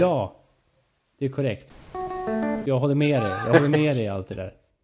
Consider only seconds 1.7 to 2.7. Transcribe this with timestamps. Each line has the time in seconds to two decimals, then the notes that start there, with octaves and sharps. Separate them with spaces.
1.95 F#4
2.10 F#4
2.27 A3
2.43 D4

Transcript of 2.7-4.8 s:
Jag håller med dig. Jag håller med dig i allt det där.